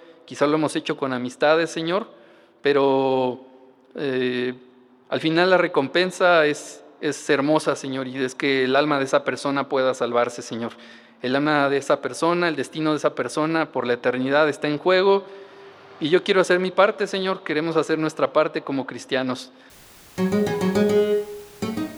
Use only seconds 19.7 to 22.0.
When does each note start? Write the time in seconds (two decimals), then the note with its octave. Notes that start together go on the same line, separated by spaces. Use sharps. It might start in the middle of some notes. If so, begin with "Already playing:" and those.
20.18 F#3
20.32 G#3
20.46 E3
20.61 F#3
20.75 G#3
20.89 G#3
21.62 A3
21.77 D#4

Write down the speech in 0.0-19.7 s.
quizá lo hemos hecho con amistades, Señor, pero eh, al final la recompensa es, es hermosa, Señor, y es que el alma de esa persona pueda salvarse, Señor el alma de esa persona, el destino de esa persona por la eternidad está en juego. Y yo quiero hacer mi parte, Señor, queremos hacer nuestra parte como cristianos.